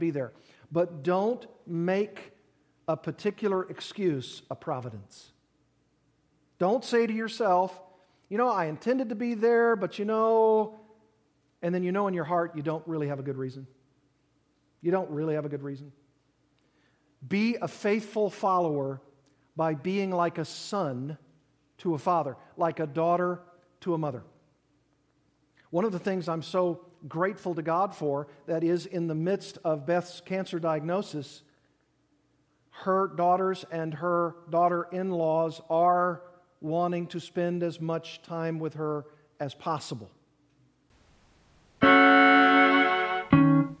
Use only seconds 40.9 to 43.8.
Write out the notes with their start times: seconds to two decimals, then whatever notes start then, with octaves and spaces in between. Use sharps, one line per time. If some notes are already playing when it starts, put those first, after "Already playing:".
41.83 F#3 A3 C#4 F#4
43.33 D#3 C#4